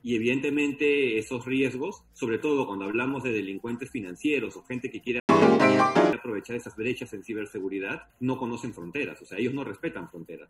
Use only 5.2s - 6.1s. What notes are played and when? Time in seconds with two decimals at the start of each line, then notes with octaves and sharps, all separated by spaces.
5.29 G2 E3 G#4 C6 C#6
5.41 A#2 G#3 A#3 C#4 F4 G4
5.60 G#2 C3 C5 E5 B6 D7
5.79 G5 C6 D6
5.95 E3 F#3 D4 D#4 F4 G#4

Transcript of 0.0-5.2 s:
Y evidentemente esos riesgos, sobre todo cuando hablamos de delincuentes financieros o gente que quiere